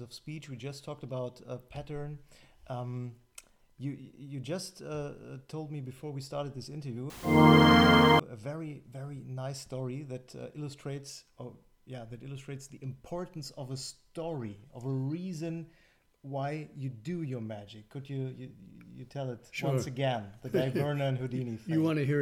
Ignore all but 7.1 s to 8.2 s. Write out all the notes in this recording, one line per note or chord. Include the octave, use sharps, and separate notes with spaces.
F2 D#3 A#3 C6